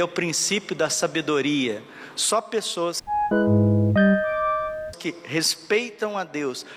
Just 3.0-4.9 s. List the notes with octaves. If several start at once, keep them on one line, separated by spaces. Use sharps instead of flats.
G#5
G#3 E4 B4 F#6
G#2
G3 D#5 G6 A6
D6